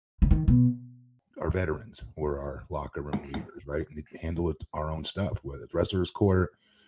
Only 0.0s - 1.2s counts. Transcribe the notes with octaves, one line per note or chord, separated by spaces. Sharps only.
D3
D#3
B2